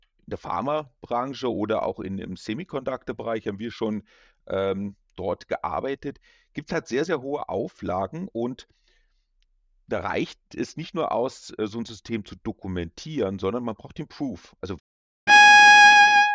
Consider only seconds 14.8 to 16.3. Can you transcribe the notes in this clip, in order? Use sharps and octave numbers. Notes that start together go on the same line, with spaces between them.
G#5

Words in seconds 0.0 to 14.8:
in der Pharmabranche oder auch in, im Semiconductor-Bereich haben wir schon ähm, dort gearbeitet. Gibt es halt sehr, sehr hohe Auflagen und da reicht es nicht nur aus, äh, so ein System zu dokumentieren, sondern man braucht den Proof. Also